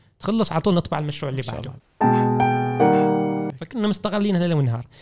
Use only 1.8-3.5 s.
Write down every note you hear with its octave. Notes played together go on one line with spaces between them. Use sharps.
B2 G#3 G5 A5
G5
D#3 G3 A#3 F#5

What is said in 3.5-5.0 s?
فكنا مستغلين ليل ونهار.